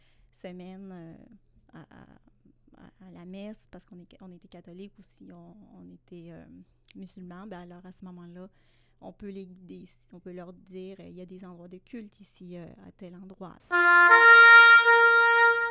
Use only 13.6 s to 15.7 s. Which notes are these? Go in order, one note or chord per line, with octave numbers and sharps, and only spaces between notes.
F4
A#4
A#4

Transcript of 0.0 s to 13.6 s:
semaine à, la messe parce qu'on on était catholique ou si on, on était musulman, ben alors à ce moment-là, on peut les guider, on peut leur dire il y a des endroits de culte ici à tel endroit.